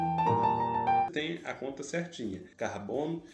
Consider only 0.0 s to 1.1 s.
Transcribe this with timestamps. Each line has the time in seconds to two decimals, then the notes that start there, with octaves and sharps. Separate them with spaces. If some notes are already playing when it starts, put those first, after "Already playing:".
Already playing: E2 E3 G5 A5
0.18 A5
0.25 A#2 G3 A#3 A#5
0.43 A5
0.60 A#5
0.74 A5
0.87 G5